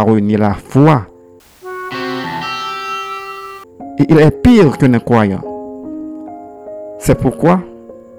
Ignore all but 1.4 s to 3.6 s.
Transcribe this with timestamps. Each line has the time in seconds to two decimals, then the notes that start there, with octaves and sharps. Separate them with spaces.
1.62 F#4
1.92 C3 C4 F#4
2.23 E2 A5
2.42 G4 E6